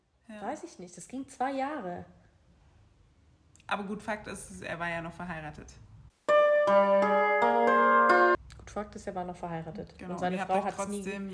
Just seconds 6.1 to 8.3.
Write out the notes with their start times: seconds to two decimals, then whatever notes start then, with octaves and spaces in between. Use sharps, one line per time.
6.29 D5
6.67 G3
7.02 G#4
7.42 A#3
7.67 C5
8.09 F4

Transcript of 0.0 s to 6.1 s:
Ja. Weiß ich nicht, das ging zwei Jahre. Aber gut, Fakt ist, er war ja noch verheiratet.